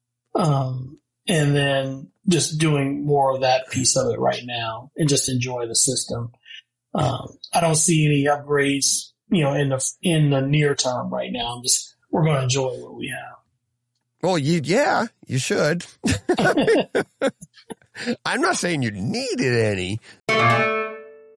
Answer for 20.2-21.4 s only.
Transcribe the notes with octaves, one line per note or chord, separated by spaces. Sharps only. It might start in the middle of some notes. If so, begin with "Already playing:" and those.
A3
A#2
A3